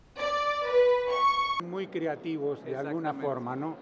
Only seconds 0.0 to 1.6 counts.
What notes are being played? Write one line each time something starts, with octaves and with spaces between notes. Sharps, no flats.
D5
B4
C#6